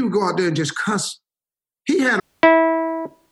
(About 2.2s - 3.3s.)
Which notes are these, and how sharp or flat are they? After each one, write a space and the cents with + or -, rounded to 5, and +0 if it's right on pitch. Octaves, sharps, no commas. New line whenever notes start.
E4 -20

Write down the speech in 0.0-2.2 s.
would go out there and just cuss. He had